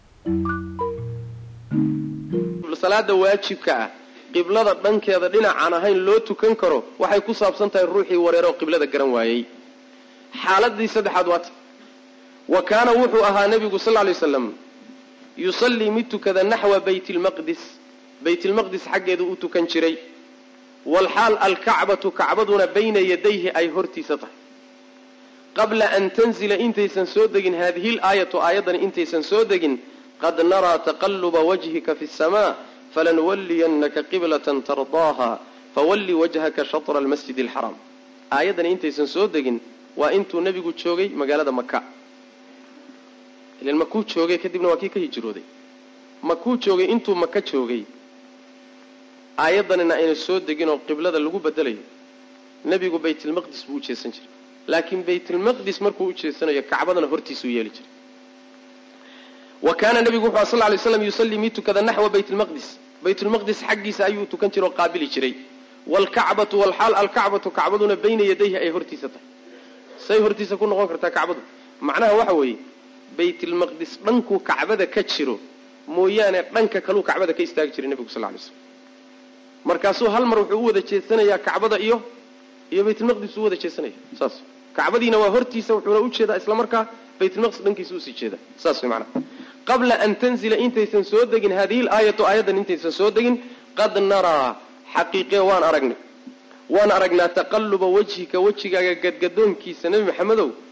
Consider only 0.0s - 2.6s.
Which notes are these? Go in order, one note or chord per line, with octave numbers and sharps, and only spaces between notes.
F2 F#3 E4 D5
D6 F#6
A#4 B5
A#2
D3 A3 B3 C4 D#4
F3 G3 F4 A#4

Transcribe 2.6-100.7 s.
salaada waajibka ah qiblada dhankeeda dhinacaan ahayn loo tukan karo waxay ku saabsan tahay ruuxii wareero qiblada garan waayey. Xaaladii saddexaad waata wa kaana wuxuu ahaa nebigu sal ly slam yusallii mid tukada naxwa bayt lmaqdis baytlmaqdis xaggeedu u tukan jiray walxaal alkacbatu kacbaduna bayna yadayhi ay hortiisa tahay qabla an tanzila intaysan soo degin haadihi laayatu aayaddani intaysan soo degin qad naraa taqaluba wajhika fi samaa falanuwalliyannaka qiblatan tardaaha fawalli wajhaka shatra almasjid alxaraam aayaddani intaysan soo degin waa intuu nebigu joogay magaalada maka ilan makuu joogay kadibna waa kii ka hijrooday makuu joogay intuu maka joogay aayaddanina ayna soo degin oo qiblada lagu bedelayo. Nebigu baytlmaqdis buu u jeesan jiray. Laakiin baytlmaqdis markuu u jeesanayo kacbadana hortiisuu yeeli jiray. Wa kaana nebigu wuxu sal lay slam yusallii mid tukada naxwa baytlmaqdis baytlmaqdis xaggiisa ayuu tukan jiray oo qaabili jiray. Waalkacbatu walxaal alkacbatu kacbaduna bayna yadayhi ay hortiisa tahay. Say hortiisa ku noqon kartaa kacbadu. Macnaha waxa weeye baytlmaqdis dhankuu kacbada ka jiro mooyaane dhanka kaluu kacbada ka istaagi jiray nebigu sal lay slam markaasuu hal mar wuxuu u wada jeesanayaa kacbada iyo iyo baytlmaqdis u wada jeesanaya saas. Kacbadiina waa hortiisa wuxuuna u jeedaa isla markaa baytlmaqdis dhankiisa u sii jeeda. Saas way macnaha qabla an tanzila intaysan soo degin haadihi laayatu aayaddan intaysan soo degin qad naraa xaqiiqee waan aragnay waan aragnaa taqaluba wajhika wejigaaga gadgadoonkiisa nebi maxamedow